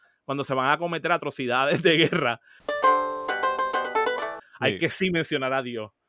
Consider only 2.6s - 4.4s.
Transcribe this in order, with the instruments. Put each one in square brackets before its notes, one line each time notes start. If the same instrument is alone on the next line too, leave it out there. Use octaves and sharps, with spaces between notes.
[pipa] D5
D3 G3 B3 C5
B2 G3 B3 B4
C5
C5
B2 G3 B3 C5
B4
A4
B4
E3 A3 D5